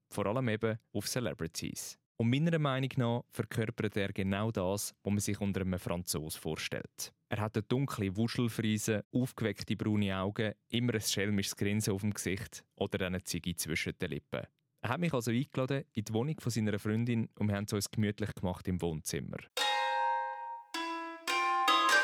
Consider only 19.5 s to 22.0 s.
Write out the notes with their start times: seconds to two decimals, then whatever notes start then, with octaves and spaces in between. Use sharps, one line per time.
19.57 C5 G#5 A#5
20.74 E4
21.28 F4 G5
21.68 E4 C#5 C6 D#6
21.89 A#3 G#4 D5 G6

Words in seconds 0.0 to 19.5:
Vor allem eben auf Celebrities. Und meiner Meinung nach verkörpert er genau das, was man sich unter einem Franzos vorstellt. Er hat eine dunkle Wuschelfriese, aufgeweckte braune Augen, immer ein schelmisches Grinsen auf dem Gesicht oder eine Ziege zwischen den Lippen. Er hat mich also eingeladen in die Wohnung von seiner Freundin und wir haben es uns gemütlich gemacht im Wohnzimmer.